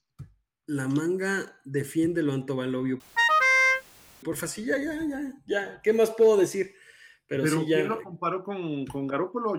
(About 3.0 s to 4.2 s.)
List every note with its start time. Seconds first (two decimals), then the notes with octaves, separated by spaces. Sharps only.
3.18 A#5
3.29 D#5
3.41 C5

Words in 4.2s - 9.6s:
Porfa, sí, ya, ya, ya, ya. ¿Qué más puedo decir? Pero, sí, ya. ¿quién lo comparó con, con Garópolo?